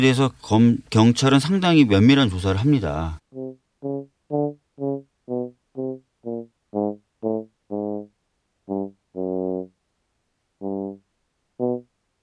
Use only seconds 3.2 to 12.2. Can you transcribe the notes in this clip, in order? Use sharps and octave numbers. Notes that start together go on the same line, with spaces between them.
C3
C#3
D3
C#3
B2
C3
A#2
G#2
A2
G#2
G2
F#2
G2
B2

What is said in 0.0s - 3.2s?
대해서 검, 경찰은 상당히 면밀한 조사를 합니다.